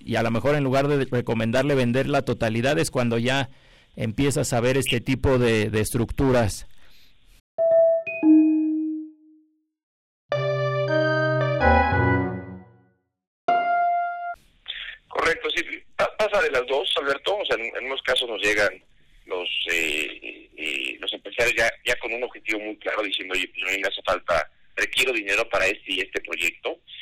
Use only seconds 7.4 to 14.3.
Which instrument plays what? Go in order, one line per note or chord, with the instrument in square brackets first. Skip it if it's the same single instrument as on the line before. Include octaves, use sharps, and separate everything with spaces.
[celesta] E5
E5
D#7
D#4
[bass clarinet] C3 [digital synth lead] D5
[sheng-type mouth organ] D#4 [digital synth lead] G6
[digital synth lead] D5
[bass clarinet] D#2 [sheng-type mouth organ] C4 B4 [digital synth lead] G#5
[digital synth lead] F#2 [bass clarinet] A#2 [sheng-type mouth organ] B4
[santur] F5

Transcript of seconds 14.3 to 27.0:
Correcto, sí, pasa de las dos, Alberto. O sea, en, en unos casos nos llegan los eh, los empresarios ya, ya con un objetivo muy claro diciendo, oye, pues a mí me hace falta, requiero dinero para este y este proyecto